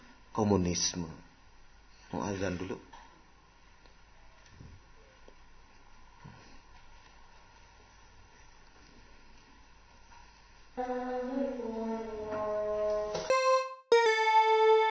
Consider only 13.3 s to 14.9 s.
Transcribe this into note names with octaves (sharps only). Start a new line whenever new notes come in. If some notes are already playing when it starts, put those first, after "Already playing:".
Already playing: C5
A#4
A4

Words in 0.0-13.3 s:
komunisme. Mau azan dulu.